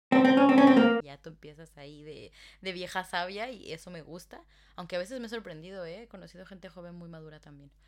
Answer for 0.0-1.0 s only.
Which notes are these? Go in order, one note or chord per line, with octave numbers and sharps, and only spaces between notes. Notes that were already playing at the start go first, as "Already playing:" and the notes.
C4
C4
C#4
C4
C#4
C4
A#3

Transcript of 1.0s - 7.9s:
Ya tú empiezas ahí de, de vieja sabia y eso me gusta. Aunque a veces me he sorprendido, ¿eh? He conocido gente joven muy madura también.